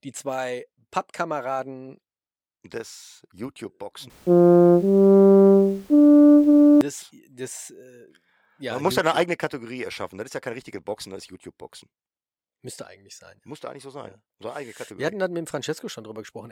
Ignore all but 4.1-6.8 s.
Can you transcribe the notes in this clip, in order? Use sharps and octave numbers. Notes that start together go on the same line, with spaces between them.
F3
G3
D4
D4